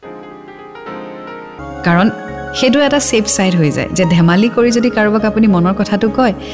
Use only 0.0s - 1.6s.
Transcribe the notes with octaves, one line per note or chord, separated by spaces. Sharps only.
D3 F3 G#3 C4 D#4 G#4
G#4
G4
G4
G#4
A#4
D3 F3 G#3 C4 D#4 A4
A#4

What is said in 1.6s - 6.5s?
কাৰণ সেইটো এটা ছেফ ছাইড হৈ যায়। যে ধেমালি কৰি যদি কাৰোবাক আপুনি মনৰ কথাটো কয়